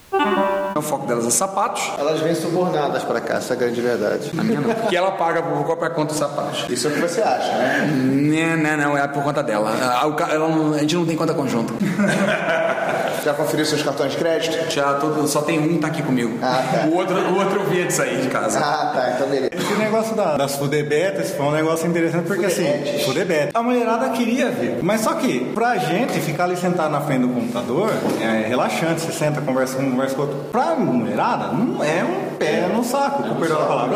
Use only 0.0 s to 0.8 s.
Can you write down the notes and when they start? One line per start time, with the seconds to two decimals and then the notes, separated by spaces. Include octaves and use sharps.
0.13 G4
0.19 D4
0.25 G#3
0.31 F#4
0.37 G3